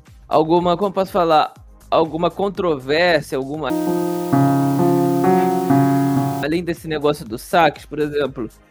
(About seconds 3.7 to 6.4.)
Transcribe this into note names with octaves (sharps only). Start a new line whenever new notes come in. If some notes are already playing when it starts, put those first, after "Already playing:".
Already playing: F3 D#4
F3
C#3
F3
F#3
C#3
C#3